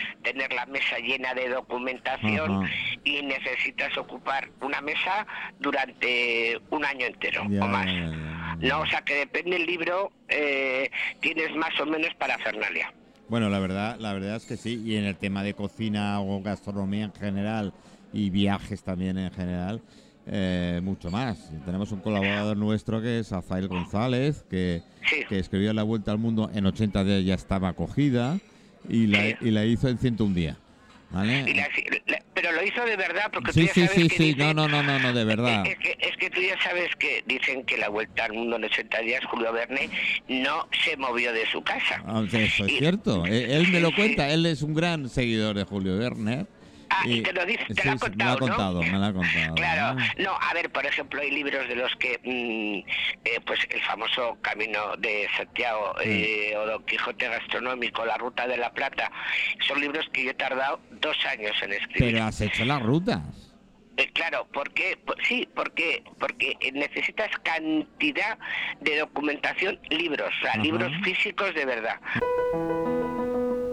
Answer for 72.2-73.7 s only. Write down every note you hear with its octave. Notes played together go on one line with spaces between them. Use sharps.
B4
B4
E3
B4
B3
B4
B3
B3
B3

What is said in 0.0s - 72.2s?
tener la mesa llena de documentación y necesitas ocupar una mesa durante un año entero o más. No, o sea que depende del libro, eh, tienes más o menos para Fernalia. Bueno, la verdad, la verdad es que sí, y en el tema de cocina o gastronomía en general y viajes también en general, eh, mucho más. Tenemos un colaborador nuestro que es Azael González, que, que escribió La Vuelta al Mundo en 80 días ya estaba acogida y la, y la hizo en 101 días. ¿Vale? pero lo hizo de verdad porque sí, tú ya sí, sí, sí, no, no, no, no, de verdad. Es que, es que tú ya sabes que dicen que la vuelta al mundo en 80 días, Julio Verne no se movió de su casa. Ah, eso es cierto, él me lo cuenta, él es un gran seguidor de Julio Verne Ah, y, te lo dice, te lo ha contado, me lo ha contado, me lo ha contado. Claro, no, a ver, por ejemplo, hay libros de los que, mm, eh, pues el famoso Camino de Santiago eh, o Don Quijote Gastronómico, La Ruta de la Plata, son libros que yo he tardado dos años en escribir. Pero has hecho las rutas. Eh, claro, porque sí, porque porque necesitas cantidad de documentación, libros, o sea, libros físicos de verdad,